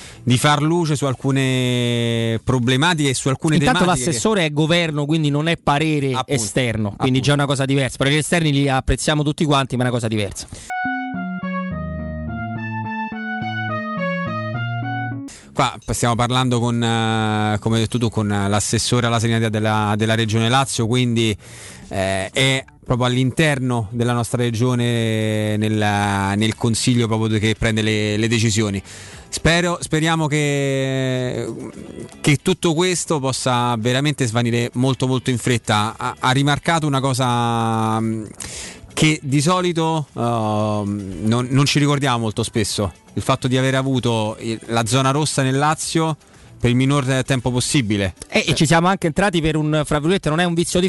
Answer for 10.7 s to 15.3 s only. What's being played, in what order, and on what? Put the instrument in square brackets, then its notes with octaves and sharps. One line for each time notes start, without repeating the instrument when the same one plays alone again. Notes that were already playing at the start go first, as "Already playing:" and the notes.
Already playing: [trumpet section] F#5
[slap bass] C4
[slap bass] F#3 [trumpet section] F5
[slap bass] F#3 [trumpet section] C#5
[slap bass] D#2 [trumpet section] D#5
[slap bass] A#3
[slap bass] A2 [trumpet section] F5
[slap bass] A2 [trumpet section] A5
[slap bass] A3 [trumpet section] A5
[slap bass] A3 [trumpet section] F#5
[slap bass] A2 [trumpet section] F#5
[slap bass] A3 [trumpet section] D#5
[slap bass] F3 [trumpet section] C#5
[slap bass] A2 [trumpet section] D#5
[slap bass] A#2 [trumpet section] F5
[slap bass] C#4 [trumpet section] F#5
[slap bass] C#4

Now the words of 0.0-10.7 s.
di far luce su alcune problematiche e su alcune Intanto tematiche. che- l'assessore è governo, quindi non è parere esterno, quindi già è una cosa diversa. Gli esterni li apprezziamo tutti quanti, ma è una cosa diversa.